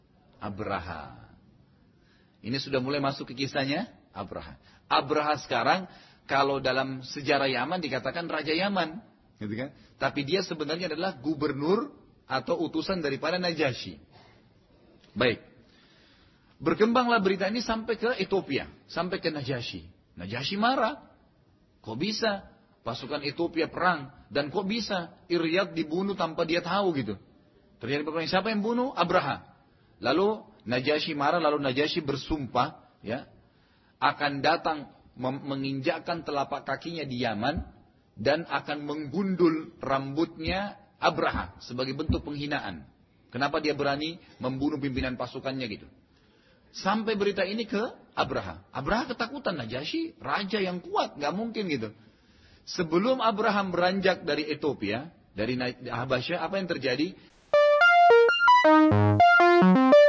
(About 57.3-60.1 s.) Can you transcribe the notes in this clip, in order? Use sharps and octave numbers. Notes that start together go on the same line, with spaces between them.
D5
F5
A#4
F6
B5
D#4
G#2
F5
F4
F#3
C4
D5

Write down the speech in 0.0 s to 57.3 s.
Abraha. Ini sudah mulai masuk ke kisahnya Abraha. Abraha sekarang kalau dalam sejarah Yaman dikatakan Raja Yaman. Gitu kan? Tapi dia sebenarnya adalah gubernur atau utusan daripada Najasyi. Baik. Berkembanglah berita ini sampai ke Ethiopia. Sampai ke Najasyi. Najasyi marah. Kok bisa? Pasukan Ethiopia perang dan kok bisa Iryad dibunuh tanpa dia tahu gitu. Terjadi perang siapa yang bunuh? Abraha. Lalu Najasyi marah lalu Najasyi bersumpah ya akan datang menginjakkan telapak kakinya di Yaman dan akan menggundul rambutnya Abraha sebagai bentuk penghinaan. Kenapa dia berani membunuh pimpinan pasukannya gitu? Sampai berita ini ke Abraha. Abraha ketakutan Najasyi, raja yang kuat, nggak mungkin gitu. Sebelum Abraham beranjak dari Ethiopia, dari Habasyah, apa yang terjadi?